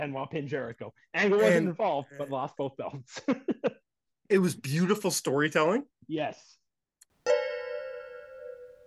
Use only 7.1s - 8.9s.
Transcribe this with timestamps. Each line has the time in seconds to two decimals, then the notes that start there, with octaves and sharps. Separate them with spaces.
7.26 B4 C5 D5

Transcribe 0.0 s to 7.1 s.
Benoit pinned Jericho. Angle wasn't And- involved, but lost both belts. It was beautiful storytelling. yes.